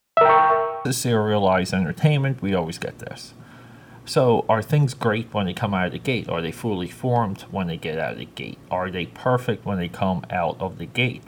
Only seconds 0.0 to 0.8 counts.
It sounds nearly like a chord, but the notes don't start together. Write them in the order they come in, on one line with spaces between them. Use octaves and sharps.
E5 A#4 G5 C#6